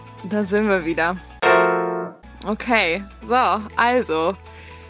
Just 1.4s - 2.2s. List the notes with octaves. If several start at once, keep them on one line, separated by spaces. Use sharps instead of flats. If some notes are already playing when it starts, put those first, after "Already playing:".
F3 A3 F#4 A#4 C5 E5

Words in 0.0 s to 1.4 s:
Da sind wir wieder.